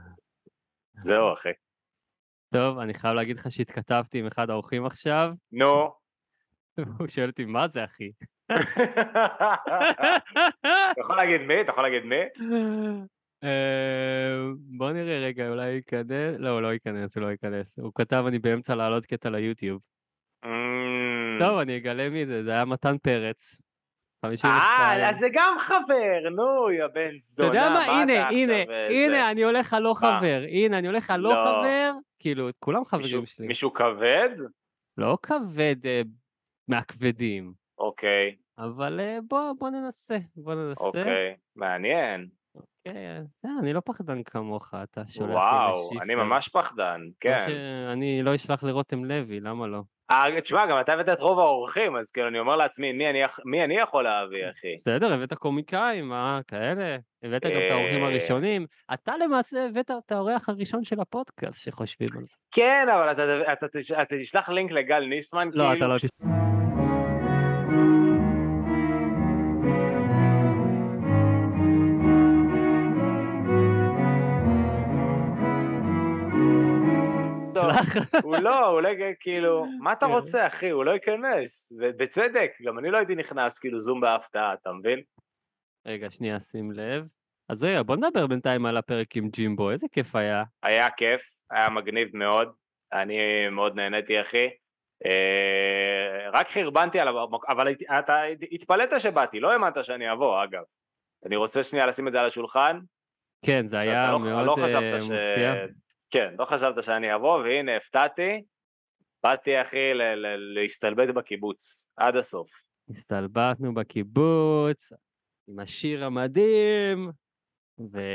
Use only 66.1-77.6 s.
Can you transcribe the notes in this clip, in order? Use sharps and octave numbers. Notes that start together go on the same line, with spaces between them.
G#2 E3 A#3
D#2 C#3 G#3 C#4
C#3 F#3 B3 F#4
D#3 G#3 D#4 F#4
D#2 D#3 G#3
D#3 A#3 E4
D#2 D#3 F#3
C#3 F#3 B3
B2 F#3 B3 E4
B2 F#3 A#3
G#2 D#3 G#3 C#4
F#2 D#3 G#3 D#4
D#2 D#3 G#3 D#4 F#4
D#3 A#3 D#4 F#4
A#2 F#3 C#4 E4
G#2 F#3 B3 F#4
C#3 F#3 B3
E2 B2 A#3
C#3 E3 A#3
C#3 G#3 B3 E4
F#2 E3 A#3 E4
C#3 G#3 B3 D#4 F#4
D#3 G#3 C#4 E4